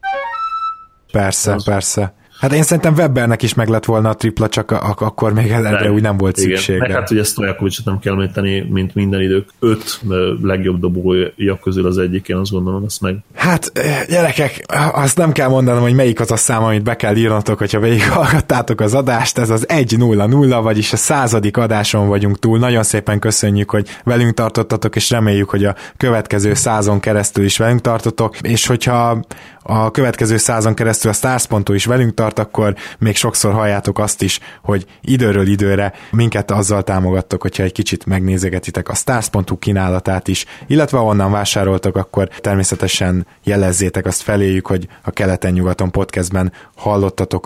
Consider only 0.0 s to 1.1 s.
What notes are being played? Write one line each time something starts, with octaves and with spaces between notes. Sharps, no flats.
G5
C#5
A#5
E6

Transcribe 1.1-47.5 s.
Persze, az... persze. Hát én szerintem Webbernek is meg lett volna a tripla, csak ak- akkor még erre úgy nem volt szüksége. Meg hát ugye Stojakovicsot nem kell említeni, mint minden idők öt legjobb dobója közül az egyik, én azt gondolom, ezt meg. Hát gyerekek, azt nem kell mondanom, hogy melyik az a szám, amit be kell írnatok, hogyha végighallgattátok az adást, ez az 1-0-0, vagyis a századik adáson vagyunk túl. Nagyon szépen köszönjük, hogy velünk tartottatok, és reméljük, hogy a következő százon keresztül is velünk tartotok, és hogyha a következő százon keresztül a Stars.hu is velünk tart, akkor még sokszor halljátok azt is, hogy időről időre minket azzal támogattok, hogyha egy kicsit megnézegetitek a Stars.hu kínálatát is, illetve onnan vásároltok, akkor természetesen jelezzétek azt feléjük, hogy a Keleten-nyugaton podcastben hallottatok